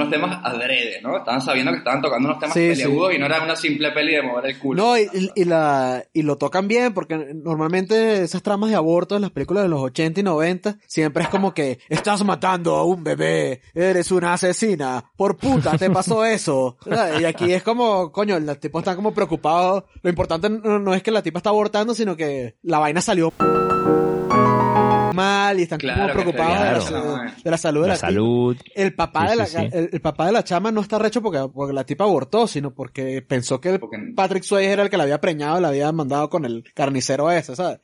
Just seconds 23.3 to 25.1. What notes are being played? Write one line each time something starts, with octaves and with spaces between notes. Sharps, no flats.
D#3 F#3 A#3 E6
E6
E6
D#3 F#3 A#3
B2 G#3 C#6
B5
A#5
B2 G#3 G#5
G#5